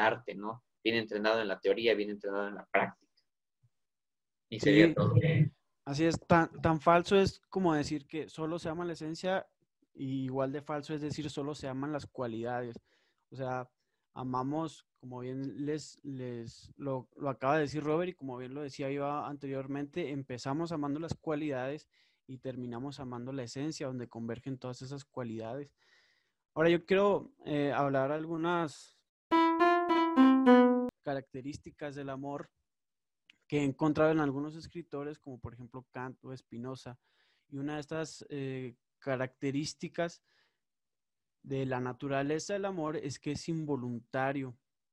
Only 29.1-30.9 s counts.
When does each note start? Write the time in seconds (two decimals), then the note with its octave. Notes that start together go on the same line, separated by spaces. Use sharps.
29.32 E4
29.60 F4
29.89 E4
30.17 C4
30.47 B3